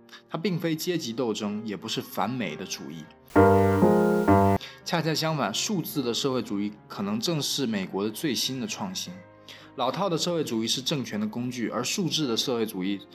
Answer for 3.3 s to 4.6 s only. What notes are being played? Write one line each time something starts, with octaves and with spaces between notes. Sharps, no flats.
G2 A#4
F3 G#3
G2